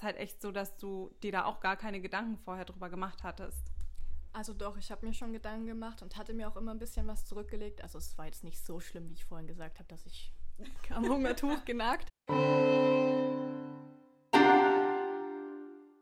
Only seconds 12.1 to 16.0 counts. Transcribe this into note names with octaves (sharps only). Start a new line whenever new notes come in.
D3 C4 B5
D4 F4 G4 F#5 A#5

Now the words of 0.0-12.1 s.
halt echt so, dass du dir da auch gar keine Gedanken vorher drüber gemacht hattest? Also doch, ich habe mir schon Gedanken gemacht und hatte mir auch immer ein bisschen was zurückgelegt. Also es war jetzt nicht so schlimm, wie ich vorhin gesagt habe, dass ich am Hungertuch genagt